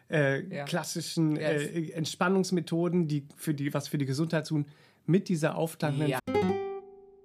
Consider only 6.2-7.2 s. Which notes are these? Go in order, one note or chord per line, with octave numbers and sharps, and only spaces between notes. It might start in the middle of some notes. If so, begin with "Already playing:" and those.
C4
G#4
F#3
G4